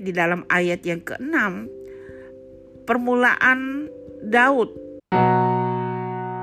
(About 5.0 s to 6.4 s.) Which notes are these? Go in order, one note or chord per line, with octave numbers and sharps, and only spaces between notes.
B2 F#3 F#4